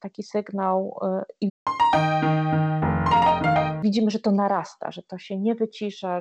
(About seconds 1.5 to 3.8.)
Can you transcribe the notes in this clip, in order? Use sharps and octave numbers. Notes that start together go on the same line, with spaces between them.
C6
A#5
D#3 D#5 G5
D#3
D#3
F1
C6
F1 F5 A#5
A#5
D#5 G5
D#3 F5
D#5 G5